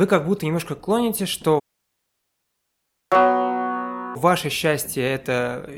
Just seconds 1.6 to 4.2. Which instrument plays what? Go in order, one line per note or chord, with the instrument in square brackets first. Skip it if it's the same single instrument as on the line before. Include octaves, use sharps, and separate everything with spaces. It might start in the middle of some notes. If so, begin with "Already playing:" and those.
[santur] F#3 B3